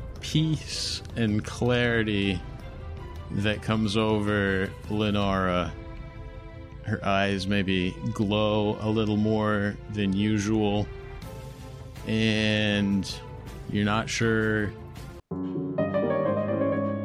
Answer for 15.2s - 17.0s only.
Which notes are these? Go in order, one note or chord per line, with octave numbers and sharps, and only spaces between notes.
F#2
D3 F#3
G2 D#5
D5
D#3 G3 A#3
C#5
G#2 C5
D#5
E3 A3 C#4 D5
C#5
G#2 C#5